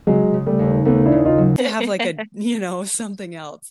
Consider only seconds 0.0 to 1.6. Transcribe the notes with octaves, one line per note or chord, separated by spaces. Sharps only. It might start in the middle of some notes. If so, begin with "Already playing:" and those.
C#3 F#3 G#3
C#3
G3 A3
D#2
D#2 A3 B3
D4 E4
C#3
D#4 F4
F#3